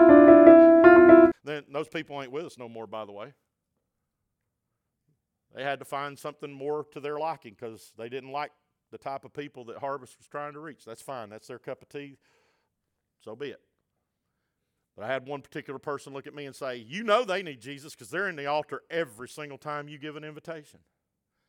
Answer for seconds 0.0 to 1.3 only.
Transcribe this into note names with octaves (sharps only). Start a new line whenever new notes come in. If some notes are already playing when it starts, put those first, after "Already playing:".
Already playing: E4 F4
D4
E4
E4
F4
F4
E4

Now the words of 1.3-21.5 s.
Then those people ain't with us no more, by the way. They had to find something more to their liking because they didn't like the type of people that Harvest was trying to reach. That's fine. That's their cup of tea. So be it. But I had one particular person look at me and say, You know they need Jesus because they're in the altar every single time you give an invitation.